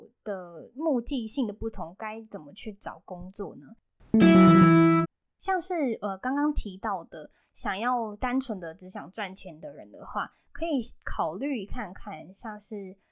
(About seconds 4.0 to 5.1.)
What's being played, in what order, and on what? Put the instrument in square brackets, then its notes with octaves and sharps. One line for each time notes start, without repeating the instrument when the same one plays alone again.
[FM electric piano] A3
[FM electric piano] F#3 [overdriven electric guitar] E4
[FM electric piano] F#3
E3
F#3
E3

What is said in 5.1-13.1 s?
像是呃刚刚提到的，想要单纯的只想赚钱的人的话，可以考虑看看，像是